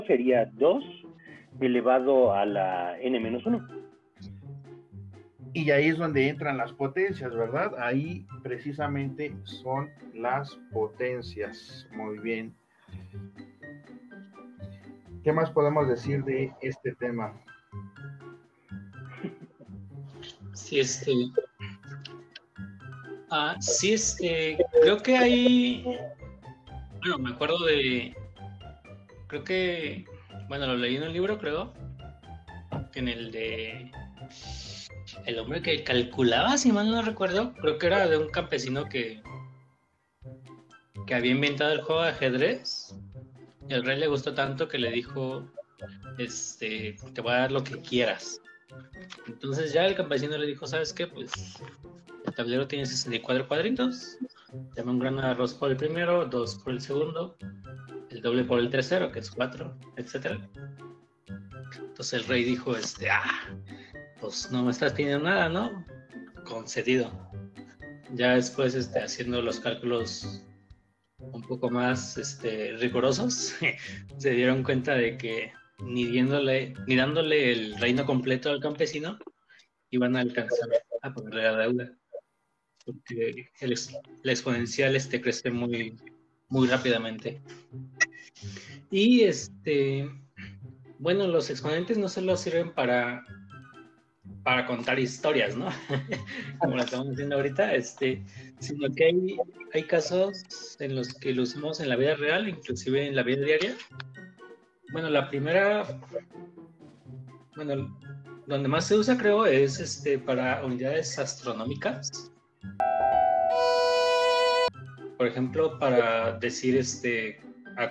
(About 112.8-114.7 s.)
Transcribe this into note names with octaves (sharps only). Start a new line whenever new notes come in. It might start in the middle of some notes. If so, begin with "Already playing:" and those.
Already playing: E5 F#5 G5
G5
F#5
B4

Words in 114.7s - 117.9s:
Por ejemplo, para decir este, a